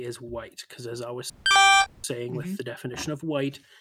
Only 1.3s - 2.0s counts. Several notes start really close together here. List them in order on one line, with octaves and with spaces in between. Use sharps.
G6 D6 G5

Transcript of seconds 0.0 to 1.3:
is white because, as I was